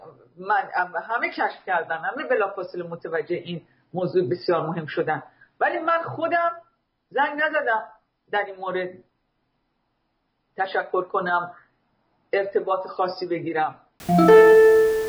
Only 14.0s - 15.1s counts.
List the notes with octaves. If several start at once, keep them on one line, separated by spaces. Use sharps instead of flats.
F3
E4
A4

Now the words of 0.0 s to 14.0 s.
من همه کشف کردن همه بلافاصله متوجه این موضوع بسیار مهم شدن. ولی من خودم زنگ نزدم در این مورد تشکر کنم ارتباط خاصی بگیرم.